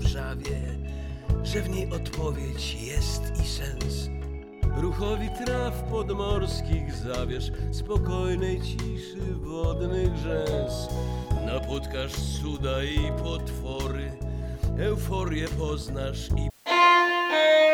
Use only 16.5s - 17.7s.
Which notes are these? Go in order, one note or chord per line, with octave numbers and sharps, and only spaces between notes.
F4
D#4